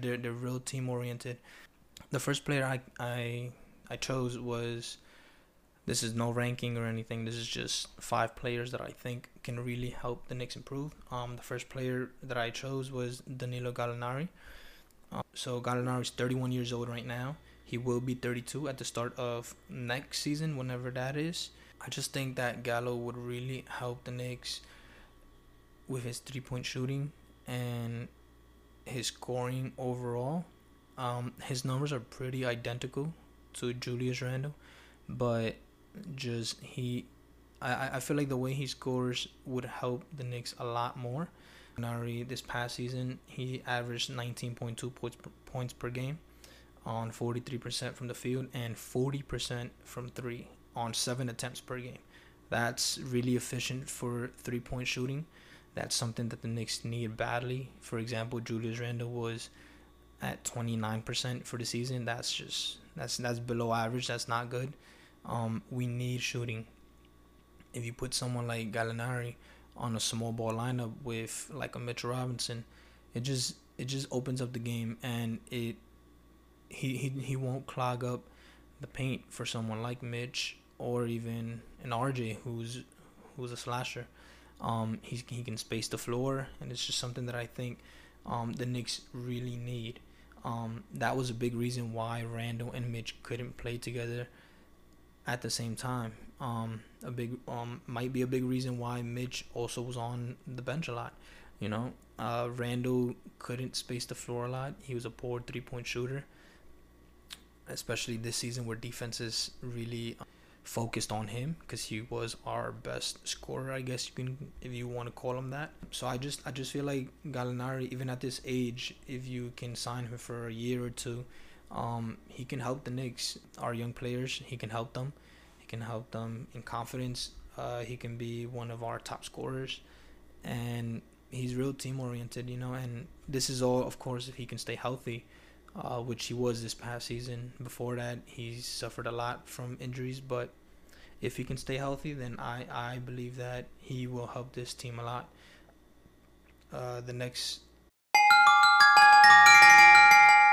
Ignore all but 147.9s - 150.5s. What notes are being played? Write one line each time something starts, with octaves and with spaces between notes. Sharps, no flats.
G#5 C7
F6
D6
F6
D6 G#6
G#5
G#6
G#5
A#6
D6
F6 D7
C7
G#5 A#6
C7
G#5 D7
F6
G#5 C7
G#5